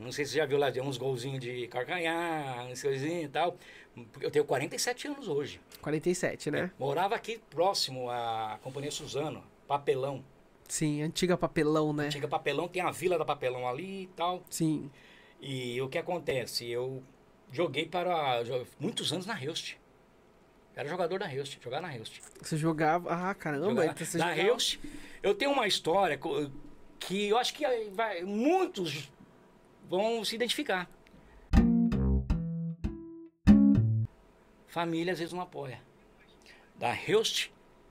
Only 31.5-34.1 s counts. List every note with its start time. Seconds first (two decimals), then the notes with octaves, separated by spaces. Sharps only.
31.53 F3 A#3
31.92 C2
32.30 E3
32.84 E4
33.47 G#3 C#4
33.75 A2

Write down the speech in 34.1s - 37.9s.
Família às vezes não apoia. Da Reust,